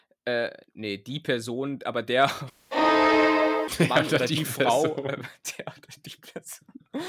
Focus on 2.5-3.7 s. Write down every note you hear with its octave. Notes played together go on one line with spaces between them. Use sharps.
D#4 E4 G#4 A4 C5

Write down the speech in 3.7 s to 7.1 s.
Mann oder die, die Frau, äh, der oder die Person,